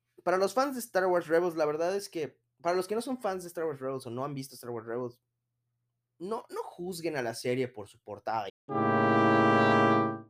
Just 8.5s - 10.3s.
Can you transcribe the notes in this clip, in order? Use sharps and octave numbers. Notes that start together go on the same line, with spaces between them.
A2 C#3 A#3 D#4 E4 G4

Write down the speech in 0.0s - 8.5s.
para los fans de Star Wars Rebels, la verdad es que para los que no son fans de Star Wars Rebels o no han visto Star Wars Rebels, no, no juzguen a la serie por su portada.